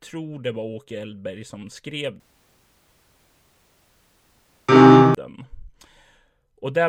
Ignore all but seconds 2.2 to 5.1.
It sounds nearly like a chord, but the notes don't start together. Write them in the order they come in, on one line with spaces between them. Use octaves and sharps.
C3 D#3 E3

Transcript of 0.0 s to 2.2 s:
tror det var Åke Eldberg som skrev